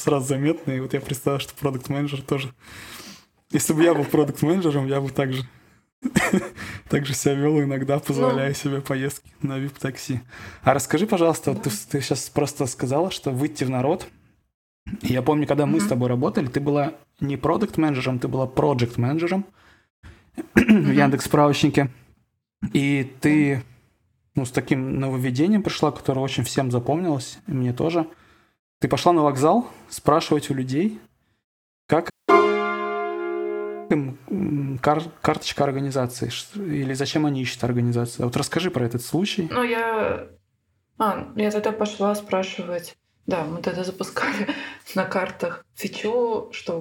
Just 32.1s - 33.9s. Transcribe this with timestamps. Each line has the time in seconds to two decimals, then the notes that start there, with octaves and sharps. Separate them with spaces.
32.29 G#3 F4 F5 C6 D6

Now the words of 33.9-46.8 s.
им кар карточка организации, или зачем они ищут организацию. Вот расскажи про этот случай. Ну, я... А, я тогда пошла спрашивать... Да, мы тогда запускали на картах фичу, что